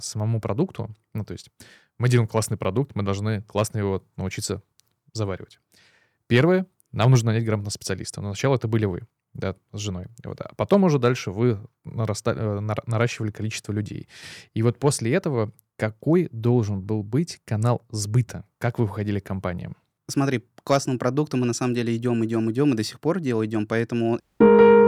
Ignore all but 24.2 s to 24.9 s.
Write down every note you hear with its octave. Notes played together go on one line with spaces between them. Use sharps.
G#3 A#4
A#4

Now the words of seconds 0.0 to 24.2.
самому продукту? Ну, то есть мы делаем классный продукт, мы должны классно его научиться заваривать. Первое, нам нужно нанять грамотного специалиста. Но сначала это были вы, да, с женой. Вот. А потом уже дальше вы нараста... Э, наращивали количество людей. И вот после этого какой должен был быть канал сбыта? Как вы входили к компаниям? Смотри, к классному продукту мы на самом деле идем, идем, идем, и до сих пор дело идем, поэтому